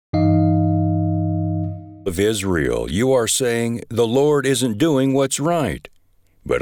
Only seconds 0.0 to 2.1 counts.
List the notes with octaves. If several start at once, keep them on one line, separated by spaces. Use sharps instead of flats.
G2 E3 D#4 D#5 F5